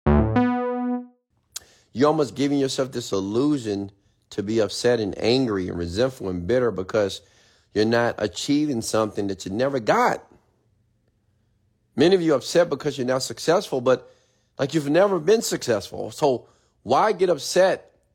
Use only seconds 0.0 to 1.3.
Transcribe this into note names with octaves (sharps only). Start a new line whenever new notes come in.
D2
A2
B3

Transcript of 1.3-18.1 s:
You're almost giving yourself this illusion to be upset and angry and resentful and bitter because you're not achieving something that you never got. Many of you are upset because you're not successful, but like you've never been successful. So why get upset